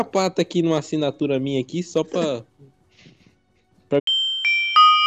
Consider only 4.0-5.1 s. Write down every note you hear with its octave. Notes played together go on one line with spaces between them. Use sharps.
G7
D7
D#6